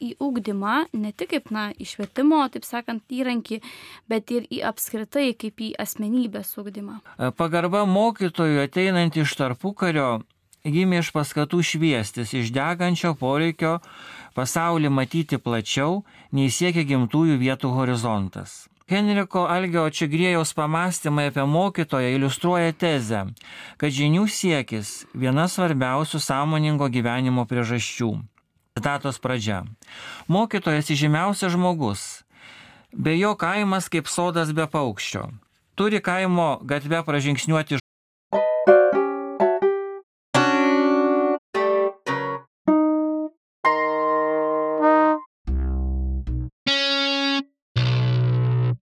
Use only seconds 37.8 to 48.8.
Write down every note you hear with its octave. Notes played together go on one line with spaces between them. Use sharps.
B4 D#5 A5
F#4 C5 D5 F5
C#4 G4
F#4 C#5 E5 A5
G4
C#4 D4 F#4
G3 A3 G4
C#3 F#3 A#4 B4
D#4
D#3 A#5 C6
D#4
C2
B1
C#4
B1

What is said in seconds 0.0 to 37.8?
į ūkdymą, ne tik kaip, na, išvietimo, taip sakant, įrankį, bet ir į apskritai kaip į asmenybės ūkdymą? Pagarba mokytojų ateinant iš tarpukario gimė iš paskatų šviestis, iš degančio poreikio pasaulį matyti plačiau, nei siekia gimtųjų vietų horizontas. Henriko Algio Čigrėjaus pamastymai apie mokytoją iliustruoja tezę, kad žinių siekis viena svarbiausių sąmoningo gyvenimo priežasčių. Citatos pradžia. Mokytojas įžymiausias žmogus. Be jo kaimas kaip sodas be paukščio. Turi kaimo gatve pražingsniuoti